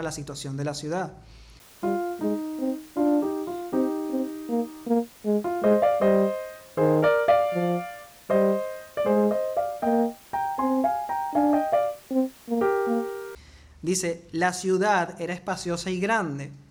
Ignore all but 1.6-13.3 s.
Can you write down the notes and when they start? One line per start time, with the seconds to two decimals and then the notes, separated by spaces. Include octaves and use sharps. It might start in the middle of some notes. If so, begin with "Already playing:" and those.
1.83 G3 F4
2.21 G#3 D#4
2.59 C4
2.97 D4 F4
3.22 D#4 G4
3.47 F4
3.73 C4 D#4 G4
4.11 C4
4.49 A#3
4.87 A#3
5.25 G#3
5.44 F4
5.63 G#3 C5 D#5
5.82 D5 F5
6.01 G3 C5 D#5
6.77 D#3 G#4 C5
7.02 A#4 D5
7.28 D5 F5
7.53 F3
8.30 G3 C5 D#5
8.97 D5
9.06 G#3 G#4 C5
9.31 C5 D#5
9.56 D5 F5
9.82 A#3 D#5 G5
10.33 G5 A#5
10.58 C4 G#5 C6
10.84 F5 G#5
11.09 G5 A#5
11.34 D4 F5 G#5
11.53 D#5 G5
11.72 D5 F5
12.11 C4
12.49 A#3
12.61 G4 A#4
12.87 A#3